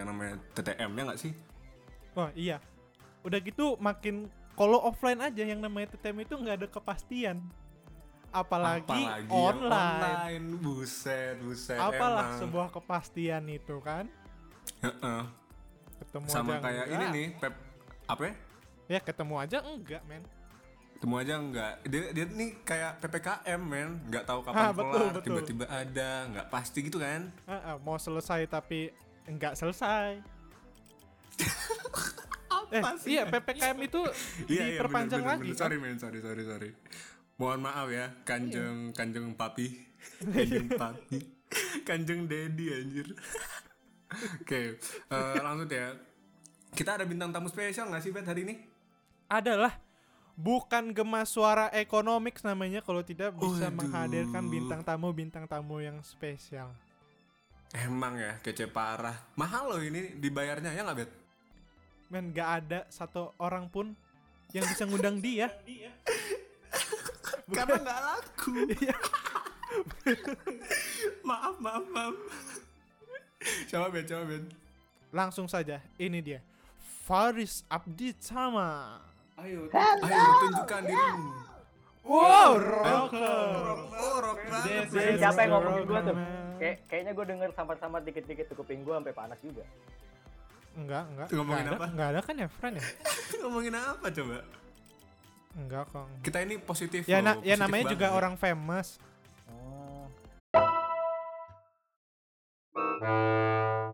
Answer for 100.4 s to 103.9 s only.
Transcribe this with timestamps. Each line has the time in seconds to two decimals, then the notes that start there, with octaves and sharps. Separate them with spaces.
100.54 E5 B5 E6
102.75 C2 G2 D#4 C#6 D#6 E6
103.01 A2